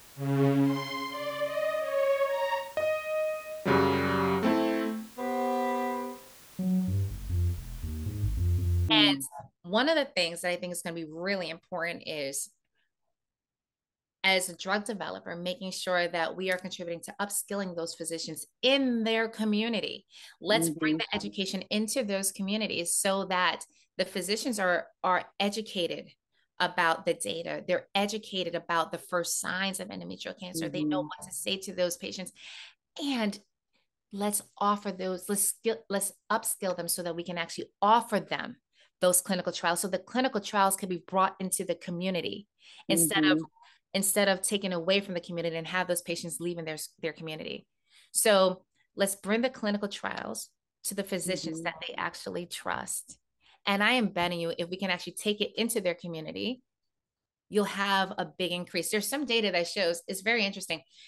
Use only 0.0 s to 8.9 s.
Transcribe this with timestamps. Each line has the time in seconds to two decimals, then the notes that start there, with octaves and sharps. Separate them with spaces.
0.16 C#3
0.62 C6
1.10 D5
1.43 D#5
1.79 C#5
2.25 A#5
2.77 D#5
3.65 F#2 C#3 F#3 G3
4.43 A3 C4 E4
5.18 B3 G4 C5
6.59 F#3
6.88 G2
7.10 F#1
7.29 F2
7.57 E1
7.83 D#2
8.06 G#2
8.23 G#1
8.37 F2
8.58 F2